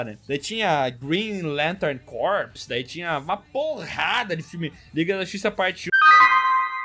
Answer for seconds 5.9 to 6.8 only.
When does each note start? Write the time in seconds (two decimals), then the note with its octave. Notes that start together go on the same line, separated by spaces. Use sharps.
5.92 G6
6.02 D#6
6.11 B6
6.20 C6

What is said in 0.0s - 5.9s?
né? Daí tinha Green Lantern Corps, daí tinha uma porrada de filme, Liga da Justiça parte